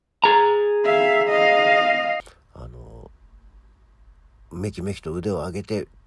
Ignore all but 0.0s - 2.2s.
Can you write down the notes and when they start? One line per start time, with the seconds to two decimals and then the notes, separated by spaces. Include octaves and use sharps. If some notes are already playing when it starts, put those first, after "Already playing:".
0.24 G#4 A#5
0.85 E5 F5
1.29 D#5 F5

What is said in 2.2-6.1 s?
あの、めきめきと腕を上げて、